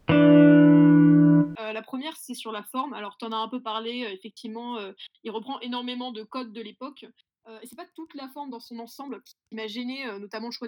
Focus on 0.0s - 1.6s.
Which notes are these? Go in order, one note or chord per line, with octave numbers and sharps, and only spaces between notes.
E3 D4